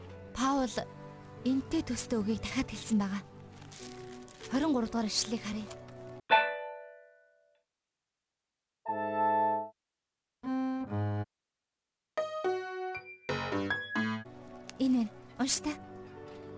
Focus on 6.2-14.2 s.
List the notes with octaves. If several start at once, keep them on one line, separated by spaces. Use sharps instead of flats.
B4 D5 E5 A5
G#2 A4 E5 A5
C4
G#2
D#5
F#4
D7
F#1
G2
G#6
A2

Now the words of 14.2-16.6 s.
Энэ байна. Унш та